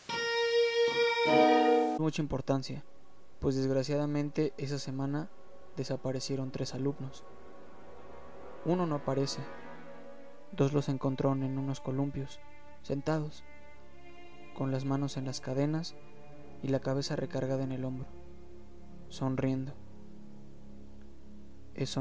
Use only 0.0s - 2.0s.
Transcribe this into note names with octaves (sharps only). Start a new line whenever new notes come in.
A#4
D6
B3 D#4 A4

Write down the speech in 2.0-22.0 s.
mucha importancia, pues desgraciadamente esa semana desaparecieron tres alumnos. Uno no aparece, dos los encontraron en unos columpios, sentados, con las manos en las cadenas y la cabeza recargada en el hombro, sonriendo. Eso